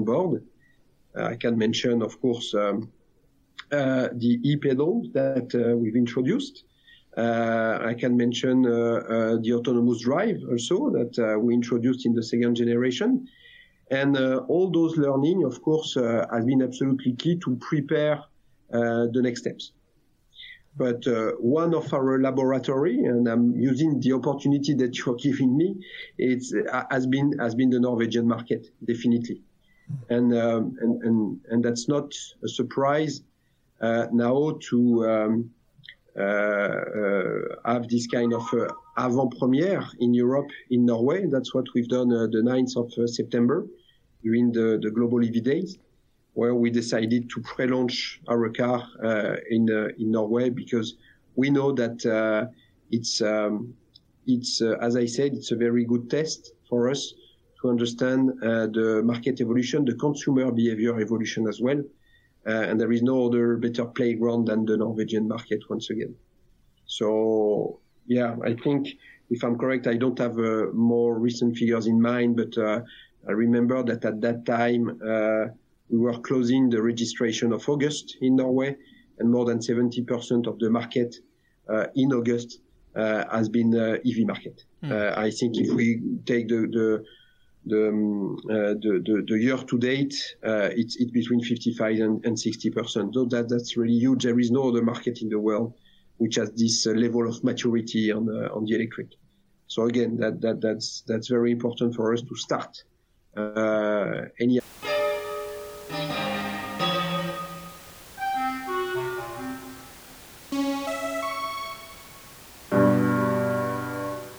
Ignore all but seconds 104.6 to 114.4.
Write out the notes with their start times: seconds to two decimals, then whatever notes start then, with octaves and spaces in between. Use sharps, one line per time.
104.82 G#4 A#4 D5
105.90 D#3 D4
106.10 G2 C3 A#3
106.79 E3 A#4 C#5
108.18 G5
108.34 C4
108.67 F#4
108.94 C3
109.16 A#2
109.37 C4
110.52 C#4
110.87 E5
111.22 C#6
112.72 G2 B2 G3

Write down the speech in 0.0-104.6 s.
board. Uh, I can mention, of course. Um, uh, the e-pedal that uh, we've introduced. Uh, I can mention uh, uh, the autonomous drive also that uh, we introduced in the second generation. And uh, all those learning, of course, uh, has been absolutely key to prepare uh, the next steps. But uh, one of our laboratory, and I'm using the opportunity that you're giving me, it's uh, has been has been the Norwegian market definitely, and um, and and and that's not a surprise uh, now to um, have this kind of avant-première in Europe, in Norway. That's what we've done the 9th of September during the, the Global EV Days where we decided to pre-launch our car uh, in uh, in Norway because we know that uh, it's um, it's as I said it's a very good test for us to understand the market evolution, the consumer behavior evolution as well. and there is no other better playground than the Norwegian market once again. So yeah, I think if I'm correct, I don't have uh, more recent figures in mind, but uh, I remember that at that time uh, we were closing the registration of August in Norway, and more than 70% of the market uh, in August uh, has been uh, EV market. Mm. I think if we take the the the, um, uh, the, the, the, year to date, uh, it's, it's between 55 and, and 60 percent. So that, that's really huge. There is no other market in the world which has this uh, level of maturity on, on the electric. So again, that, that, that's, that's very important for us to start any